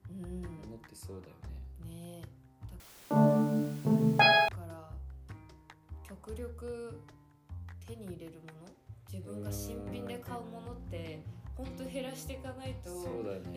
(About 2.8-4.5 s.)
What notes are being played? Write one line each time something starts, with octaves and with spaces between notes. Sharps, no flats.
D3 A3 D4
C3 D#3 A3
E5 G#5